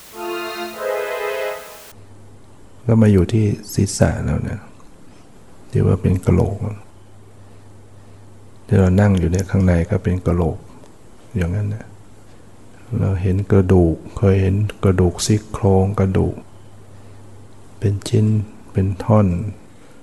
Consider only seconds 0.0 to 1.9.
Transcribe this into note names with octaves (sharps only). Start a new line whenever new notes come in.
A3 F4 D#6 F6
G#4 A4 B4 C5 D#5 E5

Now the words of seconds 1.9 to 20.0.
ก็มาอยู่ที่ศีรษะแล้วเนี่ยที่ว่าเป็นกระโหลกที่เรานั่งอยู่ในข้างในก็เป็นกระโหลกอย่างนั้นนะเราเห็นกระดูก เคยเห็นกระดูกซี่โครงกระดูกเป็นชิ้นเป็นท่อน